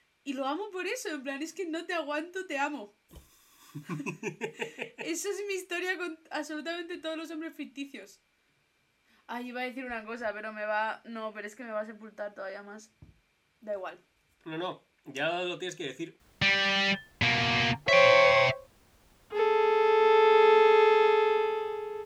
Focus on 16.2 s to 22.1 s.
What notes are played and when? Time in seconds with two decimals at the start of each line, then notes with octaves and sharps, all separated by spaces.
16.42 G3
17.22 B2 A#3
17.89 C5 C#5 E5 G5
19.32 G#4 A4